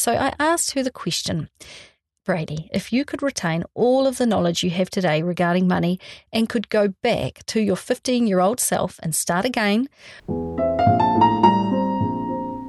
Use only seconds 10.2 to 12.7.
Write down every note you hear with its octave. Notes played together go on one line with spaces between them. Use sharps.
E2
C4 E5
F5
A#1
A5
A2
A#5
G3 A#5
C4
A#1
C4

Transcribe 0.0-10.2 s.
So I asked her the question Bradie, if you could retain all of the knowledge you have today regarding money and could go back to your 15 year old self and start again,